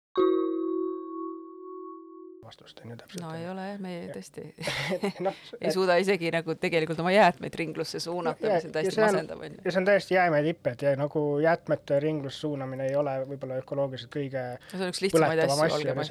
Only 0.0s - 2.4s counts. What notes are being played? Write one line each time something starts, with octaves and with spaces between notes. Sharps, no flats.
E4 F#4 C#6